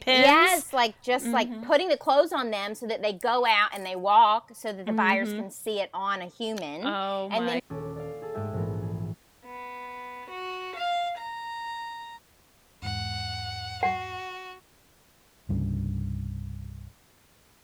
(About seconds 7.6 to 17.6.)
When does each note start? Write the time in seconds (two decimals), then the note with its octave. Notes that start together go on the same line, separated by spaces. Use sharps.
7.70 D#1 C#4 A4 D6
7.96 D5 F5
8.22 G#4 A4
8.34 G#2 G#3 A3 G4 E5 G#5
8.53 A#1 G#2 E3 B3 A#4
8.82 G#4
9.45 B3
10.30 F#4
10.76 F5
11.17 A#5
12.82 E2 G#2 F#5
13.83 F#4 F#5
15.49 C2 G2 C#3